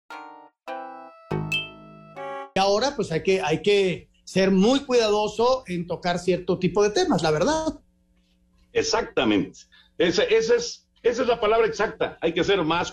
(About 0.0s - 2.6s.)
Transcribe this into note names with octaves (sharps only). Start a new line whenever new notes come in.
D3 D#3 A#4
E3 C4 E5 G5
G#1 D#4 F#4 A4
E7 G7
C#4 F#4 G4 C#5